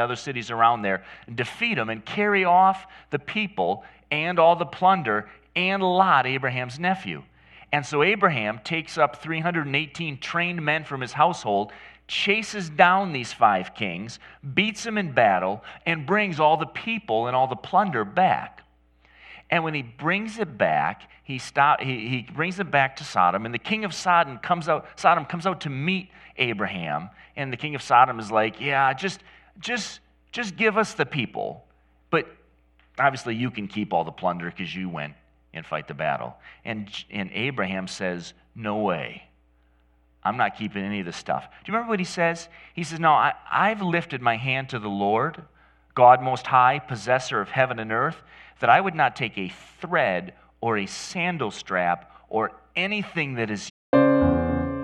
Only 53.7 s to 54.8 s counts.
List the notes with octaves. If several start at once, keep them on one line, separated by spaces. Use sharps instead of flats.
C#3 C5 D5
E2
C#3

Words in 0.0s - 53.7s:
other cities around there, and defeat them and carry off the people and all the plunder and Lot, Abraham's nephew. And so Abraham takes up 318 trained men from his household chases down these five kings, beats them in battle, and brings all the people and all the plunder back. And when he brings it back, he, stop, he, he brings it back to Sodom, and the king of Sodom comes out, Sodom comes out to meet Abraham, and the king of Sodom is like, Yeah, just, just, just give us the people. But obviously, you can keep all the plunder because you went and fight the battle. And, and Abraham says, No way. I'm not keeping any of this stuff. Do you remember what he says? He says, No, I, I've lifted my hand to the Lord, God Most High, possessor of heaven and earth, that I would not take a thread or a sandal strap or anything that is